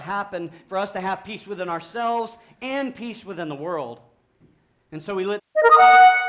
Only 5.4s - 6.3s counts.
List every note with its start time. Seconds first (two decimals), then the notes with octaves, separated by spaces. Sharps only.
5.56 D#5
5.63 A#4
5.71 D#6
5.78 F#5